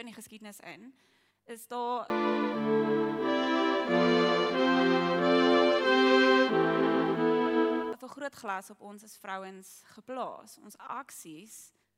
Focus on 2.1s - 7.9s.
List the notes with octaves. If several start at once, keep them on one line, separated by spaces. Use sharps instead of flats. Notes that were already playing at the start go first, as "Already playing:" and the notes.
Already playing: A3 D4 F4 B4 D5
D3 A3 E4 A4
C4 E4 G4 D5
F3 B3 F4 A4 D5
F3 C4 G4 C5
C4 F4 A4 D5
C4 G4 C5
E3 A3 C4 G4
B3 E4 A4